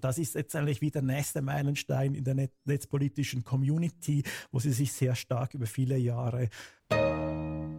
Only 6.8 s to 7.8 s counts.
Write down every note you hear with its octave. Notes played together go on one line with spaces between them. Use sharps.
D#2 D#5